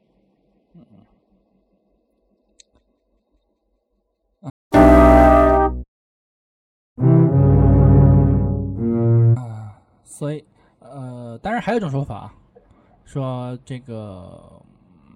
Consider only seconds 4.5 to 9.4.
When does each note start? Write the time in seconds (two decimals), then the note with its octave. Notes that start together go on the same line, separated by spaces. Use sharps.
4.74 B1 D4 D#4 G4 E5
6.99 C3 E3
7.32 B1 G2 C#3
8.78 A#2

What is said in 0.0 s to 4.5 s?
嗯嗯。